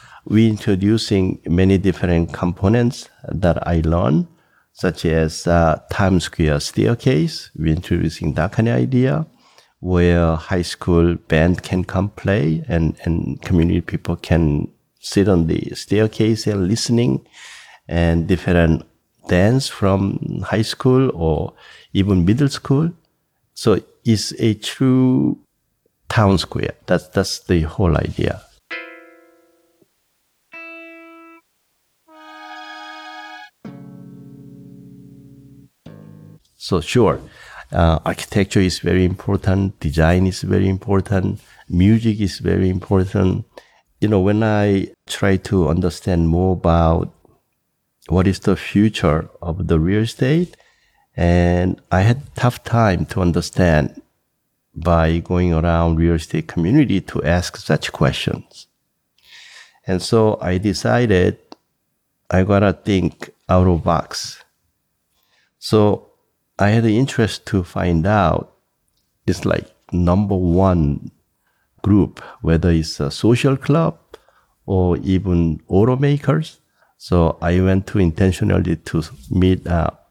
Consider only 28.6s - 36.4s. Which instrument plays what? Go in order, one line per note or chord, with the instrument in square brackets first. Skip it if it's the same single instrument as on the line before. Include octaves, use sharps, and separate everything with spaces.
[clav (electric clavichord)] E4 F4 B4 C5
[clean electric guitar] E4
[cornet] D#4 [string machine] F#5 G#5 G#6
[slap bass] B1 C#3 F#3 A3
G#1 G2